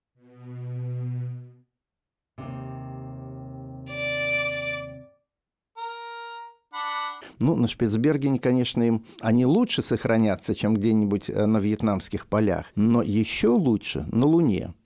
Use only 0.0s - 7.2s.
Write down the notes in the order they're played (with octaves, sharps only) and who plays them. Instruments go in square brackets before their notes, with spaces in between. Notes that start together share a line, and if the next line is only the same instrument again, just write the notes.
[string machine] B2
[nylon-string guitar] D#2 C3
[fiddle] D5 D6
[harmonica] A#4
D4 F#5 B5